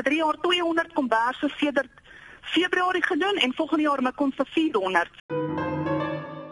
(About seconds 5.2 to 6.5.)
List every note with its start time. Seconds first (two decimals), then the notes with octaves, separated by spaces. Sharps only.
5.30 D#3 B4
5.49 F2
5.58 C5
5.67 D#3
5.86 D#3 C#5
6.00 D5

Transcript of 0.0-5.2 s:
het 3 jaar 200 komberse sedert Februarie gedoen en volgende jaar maak ons vir 400.